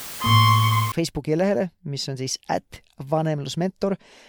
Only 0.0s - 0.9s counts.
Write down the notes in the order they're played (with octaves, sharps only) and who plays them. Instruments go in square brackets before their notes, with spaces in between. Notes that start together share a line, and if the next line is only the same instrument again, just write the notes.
[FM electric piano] A2 A#3 D#6 [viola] C6 C#6